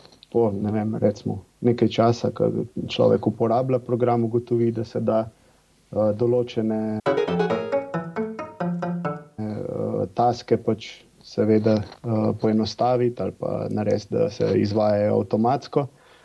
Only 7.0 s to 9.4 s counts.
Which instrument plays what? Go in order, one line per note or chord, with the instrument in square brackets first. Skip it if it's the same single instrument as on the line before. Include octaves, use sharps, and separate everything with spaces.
[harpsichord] C#3 [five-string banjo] E4 F#4
[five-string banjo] G#4 A#4
[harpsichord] F2 [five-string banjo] G4 A4
[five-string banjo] F#4 G#4
[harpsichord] A2 [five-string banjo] G#4 A#4
[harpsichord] C#4
E3
A3
D#4
F3
F3
D3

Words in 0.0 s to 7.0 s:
po ne vem, recimo, nekaj časa, ko človek uporablja program, ugotovi, da se da določene